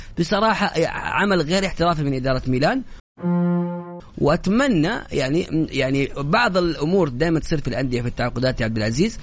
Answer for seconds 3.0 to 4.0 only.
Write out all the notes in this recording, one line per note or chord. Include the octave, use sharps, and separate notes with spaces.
F3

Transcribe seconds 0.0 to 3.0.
بصراحة عمل غير احترافي من إدارة ميلان